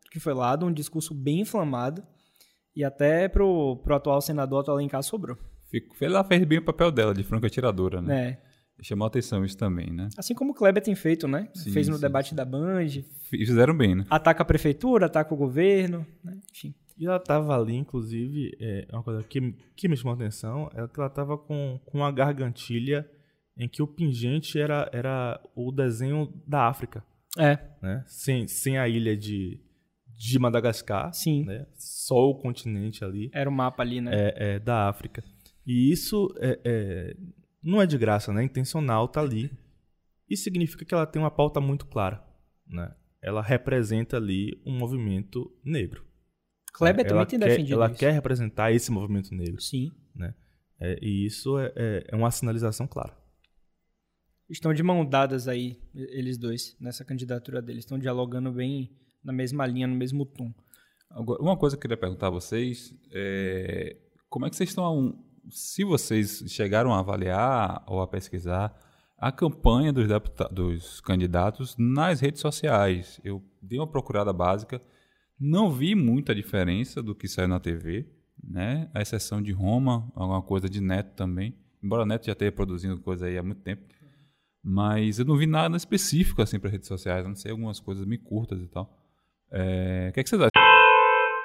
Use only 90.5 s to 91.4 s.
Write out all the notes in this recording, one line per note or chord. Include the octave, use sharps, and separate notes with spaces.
A4 B4 C5